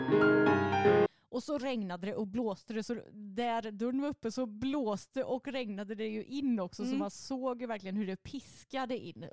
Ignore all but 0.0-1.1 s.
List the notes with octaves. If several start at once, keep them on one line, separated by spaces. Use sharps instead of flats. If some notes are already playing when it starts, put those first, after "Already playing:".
Already playing: C3 G#6
D#3 G#3
F6
G2 G#5
G5
F3 G#3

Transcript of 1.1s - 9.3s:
Och så regnade det och blåste det. Så där dörren var uppe så blåste och regnade det ju in också. Så Mm. man såg ju verkligen hur det piskade in.